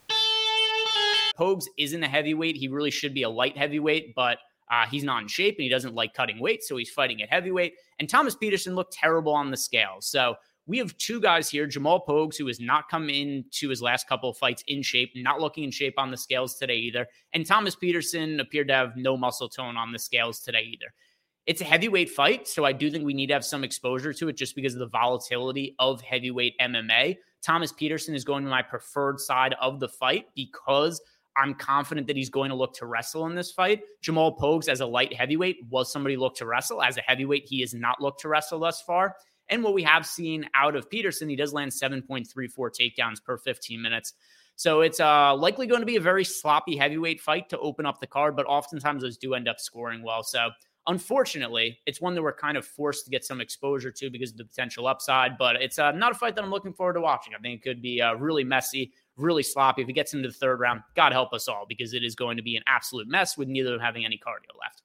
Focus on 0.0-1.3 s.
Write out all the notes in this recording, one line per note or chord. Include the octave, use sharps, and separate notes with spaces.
A4
A4
G#4
A4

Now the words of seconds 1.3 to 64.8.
Pogues isn't a heavyweight. He really should be a light heavyweight, but uh, he's not in shape and he doesn't like cutting weight. So he's fighting at heavyweight. And Thomas Peterson looked terrible on the scale. So we have two guys here Jamal Pogues, who has not come into his last couple of fights in shape, not looking in shape on the scales today either. And Thomas Peterson appeared to have no muscle tone on the scales today either. It's a heavyweight fight, so I do think we need to have some exposure to it just because of the volatility of heavyweight MMA. Thomas Peterson is going to my preferred side of the fight because I'm confident that he's going to look to wrestle in this fight. Jamal Pogues, as a light heavyweight, was somebody look to wrestle. As a heavyweight, he has not looked to wrestle thus far. And what we have seen out of Peterson, he does land 7.34 takedowns per 15 minutes. So it's uh, likely going to be a very sloppy heavyweight fight to open up the card, but oftentimes those do end up scoring well. So unfortunately, it's one that we're kind of forced to get some exposure to because of the potential upside. But it's uh, not a fight that I'm looking forward to watching. I think it could be uh, really messy, really sloppy. If it gets into the third round, God help us all because it is going to be an absolute mess with neither of them having any cardio left